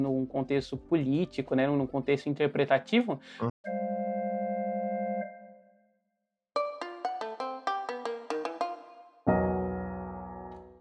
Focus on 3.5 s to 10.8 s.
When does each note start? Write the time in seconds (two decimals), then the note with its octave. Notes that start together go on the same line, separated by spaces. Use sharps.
3.66 G3 G#3 C5 F5
6.56 D5
6.81 F4
7.05 F#5
7.21 A3
7.40 C4
7.67 G4
7.89 B3
8.05 A#3
8.30 D#3
8.45 E3
8.61 F4
9.27 B1 E2 F#3 A#4 D#5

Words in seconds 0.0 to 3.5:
num contexto político, né, num contexto interpretativo, uhum.